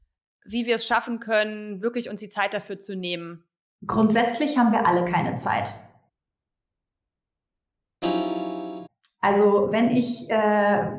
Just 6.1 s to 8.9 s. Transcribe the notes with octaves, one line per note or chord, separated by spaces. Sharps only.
F3 F#3 C#4 D#4 E4 G4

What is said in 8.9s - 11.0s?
Also wenn ich, äh,